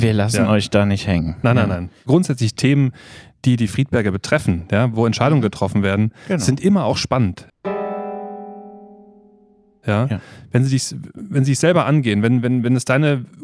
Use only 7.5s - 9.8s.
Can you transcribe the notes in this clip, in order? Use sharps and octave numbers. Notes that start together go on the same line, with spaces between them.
G3 G#3 B3 E5